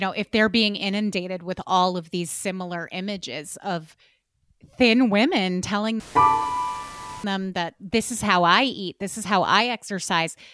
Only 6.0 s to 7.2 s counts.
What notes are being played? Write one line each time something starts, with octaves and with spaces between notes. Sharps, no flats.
A5 B5 D6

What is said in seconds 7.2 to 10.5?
them that this is how I eat, this is how I exercise.